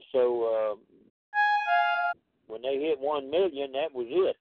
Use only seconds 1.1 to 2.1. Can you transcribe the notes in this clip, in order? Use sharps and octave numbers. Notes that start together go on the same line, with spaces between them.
G#5
F5